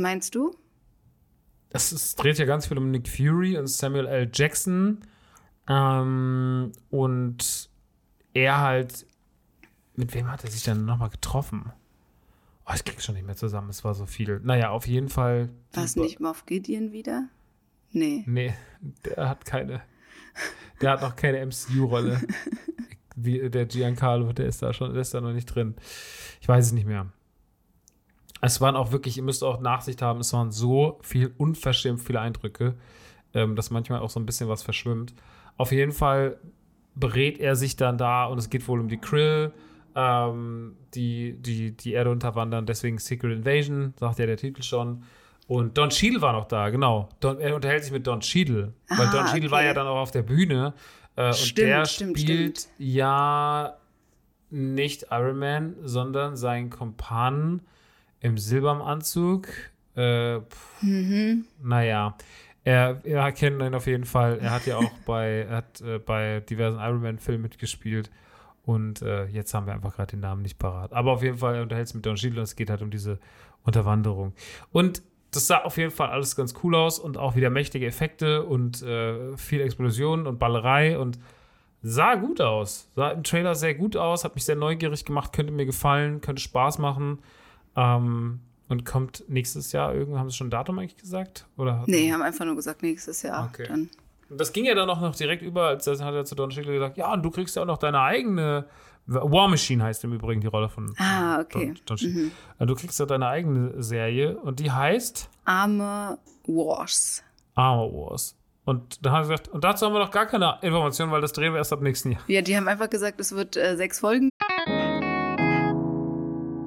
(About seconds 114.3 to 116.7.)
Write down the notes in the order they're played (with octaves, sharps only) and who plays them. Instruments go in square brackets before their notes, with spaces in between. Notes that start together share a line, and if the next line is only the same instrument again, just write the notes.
[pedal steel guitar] G#4
F#4
E4
[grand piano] E2 D#3 G#3 C#4 [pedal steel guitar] D#4
[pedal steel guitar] F#4
[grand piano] E2 C#3 E3 [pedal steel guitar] G#4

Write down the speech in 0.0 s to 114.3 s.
meinst du? Es, es dreht ja ganz viel um Nick Fury und Samuel L. Jackson. Ähm, und er halt. Mit wem hat er sich dann nochmal getroffen? Oh, ich krieg schon nicht mehr zusammen, es war so viel. Naja, auf jeden Fall. War es nicht Moff Gideon wieder? Nee. Nee, der hat keine. Der hat noch keine MCU-Rolle. Wie der Giancarlo, der ist da schon, der ist da noch nicht drin. Ich weiß es nicht mehr. Es waren auch wirklich, ihr müsst auch Nachsicht haben, es waren so viel, unverschämt viele Eindrücke, ähm, dass manchmal auch so ein bisschen was verschwimmt. Auf jeden Fall berät er sich dann da und es geht wohl um die Krill, ähm, die, die die Erde unterwandern, deswegen Secret Invasion, sagt ja der Titel schon. Und Don Cheadle war noch da, genau. Don, er unterhält sich mit Don Cheadle, weil Ah, Don Cheadle okay. war ja dann auch auf der Bühne. Äh, Stimmt, und der stimmt, spielt stimmt. ja nicht Iron Man, sondern sein Kumpan im Silbermanzug. Äh, pff, Mhm. Naja, er, er kennt ihn auf jeden Fall. Er hat ja auch bei, hat, äh, bei diversen Iron Man-Filmen mitgespielt. Und äh, jetzt haben wir einfach gerade den Namen nicht parat. Aber auf jeden Fall, er unterhält sich mit Don Cheadle und es geht halt um diese Unterwanderung. Und das sah auf jeden Fall alles ganz cool aus und auch wieder mächtige Effekte und äh, viel Explosionen und Ballerei und sah gut aus. Sah im Trailer sehr gut aus, hat mich sehr neugierig gemacht, könnte mir gefallen, könnte Spaß machen. Ähm, und kommt nächstes Jahr irgendwann, haben sie schon ein Datum eigentlich gesagt? Oder Nee, haben einfach nur gesagt, nächstes Jahr. Okay. Dann. Und das ging ja dann auch noch direkt über, als hat er zu Don Cheadle gesagt, ja, und du kriegst ja auch noch deine eigene War Machine heißt im Übrigen die Rolle von Ah, okay. Don, Don Cheadle. Äh, Du kriegst ja deine eigene Serie und die heißt Arme Wars. Armor Wars. Und da hat er gesagt, und dazu haben wir noch gar keine Informationen, weil das drehen wir erst ab nächsten Jahr. Ja, die haben einfach gesagt, es wird äh, sechs Folgen